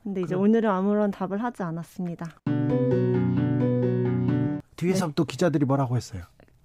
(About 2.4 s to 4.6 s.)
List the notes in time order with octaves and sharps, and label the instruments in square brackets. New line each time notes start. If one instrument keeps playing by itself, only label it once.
[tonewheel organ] B2 [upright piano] D3
[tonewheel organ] C3 [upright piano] B3
[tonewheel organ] B2 [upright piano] F#3
[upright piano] F#2
D3
B3
F#3
F#2
D3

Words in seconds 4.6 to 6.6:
뒤에서 네. 또 기자들이 뭐라고 했어요?